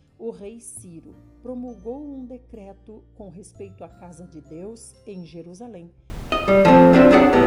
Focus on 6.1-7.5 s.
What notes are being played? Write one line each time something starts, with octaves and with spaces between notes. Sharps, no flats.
D#5
G3
F3 A3 C4
C4 D4 F4 F#4 E5
F#3 C4 D4 G#4 D5 F#5
C2 A2 B3 G4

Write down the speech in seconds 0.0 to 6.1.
o rei Ciro promulgou um decreto com respeito à casa de Deus em Jerusalém,